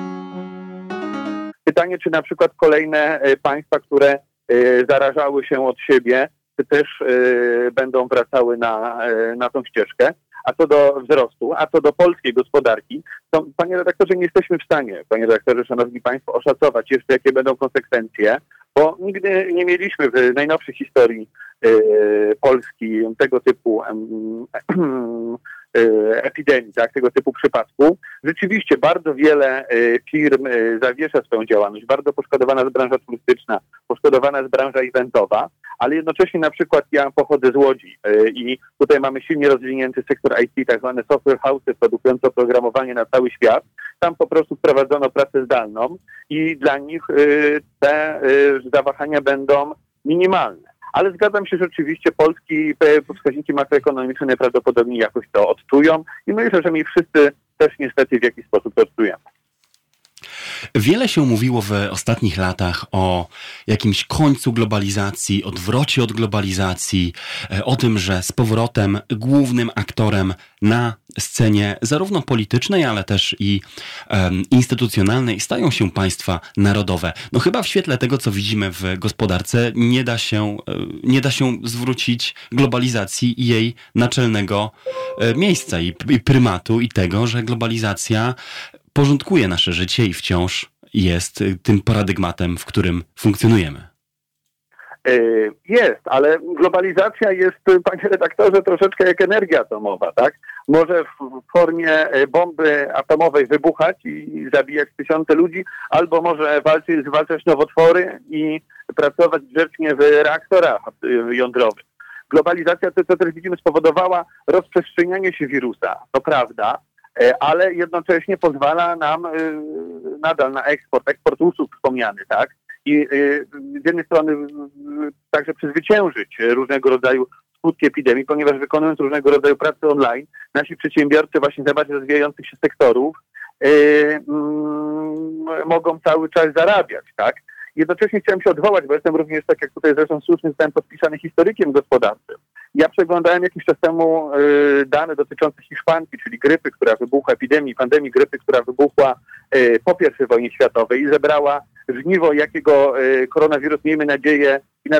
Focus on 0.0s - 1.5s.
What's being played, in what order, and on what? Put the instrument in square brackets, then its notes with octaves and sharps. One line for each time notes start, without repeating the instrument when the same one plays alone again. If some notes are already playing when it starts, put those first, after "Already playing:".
Already playing: [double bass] F#3 [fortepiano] C#4
[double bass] F#3
[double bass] G#3 [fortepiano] F#4
[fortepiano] D#4
C#4
D#4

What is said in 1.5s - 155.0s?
Pytanie, czy na przykład kolejne e, państwa, które zarażały się od siebie, czy też będą wracały na, na tą ścieżkę. A co do wzrostu, a co do polskiej gospodarki, to panie redaktorze, nie jesteśmy w stanie, panie redaktorze, szanowni państwo, oszacować jeszcze, jakie będą konsekwencje, bo nigdy nie mieliśmy w najnowszej historii e, Polski tego typu em, e, epidemii, tak, tego typu przypadku. Rzeczywiście bardzo wiele e, firm zawiesza swoją działalność. Bardzo poszkodowana jest branża turystyczna, poszkodowana jest branża eventowa, ale jednocześnie na przykład ja pochodzę z Łodzi e, i tutaj mamy silnie rozwinięty sektor IT, tak zwane software houses produkujące oprogramowanie na cały świat. Tam po prostu wprowadzono pracę zdalną i dla nich e, te e, zawahania będą minimalne. Ale zgadzam się, że rzeczywiście polski wskaźniki makroekonomiczne najprawdopodobniej jakoś to odczują i myślę, że my wszyscy też niestety w jakiś sposób to odczujemy. Wiele się mówiło w ostatnich latach o jakimś końcu globalizacji, odwrocie od globalizacji, e, o tym, że z powrotem głównym aktorem na scenie zarówno politycznej, ale też i em, instytucjonalnej stają się państwa narodowe. No chyba w świetle tego, co widzimy w gospodarce, nie da się, e, nie da się zwrócić globalizacji i jej naczelnego e, miejsca i, i prymatu i tego, że globalizacja porządkuje nasze życie i wciąż jest y, tym paradygmatem, w którym funkcjonujemy. E, Jest, ale globalizacja jest, panie redaktorze, troszeczkę jak energia atomowa, tak? Może w formie e, bomby atomowej wybuchać i zabijać tysiące ludzi, albo może walczyć, zwalczać nowotwory i pracować grzecznie w reaktorach jądrowych. Globalizacja, to co też widzimy, spowodowała rozprzestrzenianie się wirusa, to prawda, ale jednocześnie pozwala nam e, nadal na eksport, eksport usług wspomniany, tak? I y, z jednej strony także przezwyciężyć różnego rodzaju skutki epidemii, ponieważ wykonując różnego rodzaju pracę online, nasi przedsiębiorcy właśnie z najbardziej rozwijających się sektorów mm, mogą cały czas zarabiać, tak? Jednocześnie chciałem się odwołać, bo jestem również, tak jak tutaj zresztą słusznie zostałem podpisany historykiem gospodarczym. Ja przeglądałem jakiś czas temu y, dane dotyczące Hiszpanki, czyli grypy, która wybuchła, epidemii, pandemii grypy, która wybuchła y, po I wojnie światowej i zebrała żniwo, jakiego y, koronawirus, miejmy nadzieję, i na